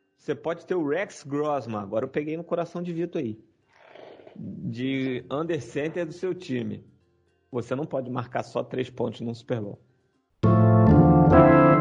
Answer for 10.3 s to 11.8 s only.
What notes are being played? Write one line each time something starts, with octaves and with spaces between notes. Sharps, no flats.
A2 F3 A3
E2 D3 F3
D3 F3 C4 E4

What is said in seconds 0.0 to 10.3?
você pode ter o Rex Grossman. Agora eu peguei no coração de Vitor aí. De under center do seu time. Você não pode marcar só três pontos num Super Bowl.